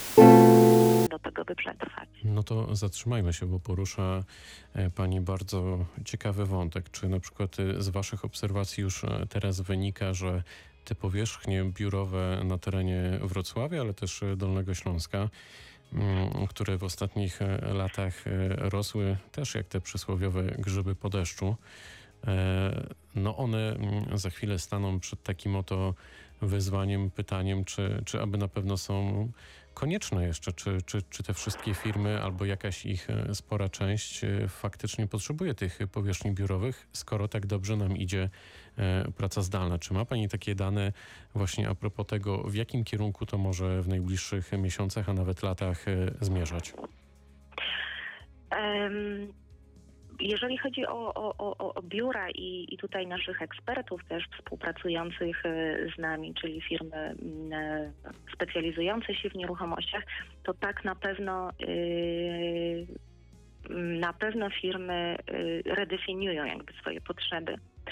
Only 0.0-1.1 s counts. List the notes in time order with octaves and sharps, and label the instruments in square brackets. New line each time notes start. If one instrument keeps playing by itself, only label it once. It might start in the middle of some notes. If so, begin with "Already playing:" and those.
[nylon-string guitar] B2 A3 C4 F4 A4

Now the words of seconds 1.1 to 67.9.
do tego, by przetrwać. No to zatrzymajmy się, bo porusza e, Pani bardzo ciekawy wątek. Czy na przykład z Waszych obserwacji już teraz wynika, że te powierzchnie biurowe na terenie Wrocławia, ale też e, Dolnego Śląska, mm, które w ostatnich e, latach e, rosły też jak te przysłowiowe grzyby po deszczu, no one mm, za chwilę staną przed takim oto wyzwaniem, pytaniem, czy, czy aby na pewno są konieczne jeszcze, czy, czy, czy te wszystkie firmy albo jakaś ich e, spora część e, faktycznie potrzebuje tych powierzchni biurowych, skoro tak dobrze nam idzie e, praca zdalna. Czy ma Pani takie dane właśnie a propos tego, w jakim kierunku to może w najbliższych miesiącach, a nawet latach zmierzać? Em, Jeżeli chodzi o, o, o, o biura i, i tutaj naszych ekspertów też współpracujących e, z nami, czyli firmy mm, e, specjalizujące się w nieruchomościach, to tak na pewno y, na pewno firmy redefiniują jakby swoje potrzeby.